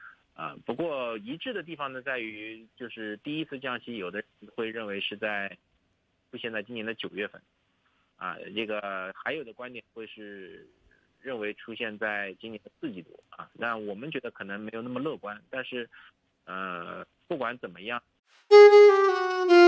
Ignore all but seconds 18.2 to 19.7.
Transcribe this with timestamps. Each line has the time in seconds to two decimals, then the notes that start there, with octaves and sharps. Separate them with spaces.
18.51 G#4
18.71 G#4
18.89 G4
19.09 F#4
19.47 F4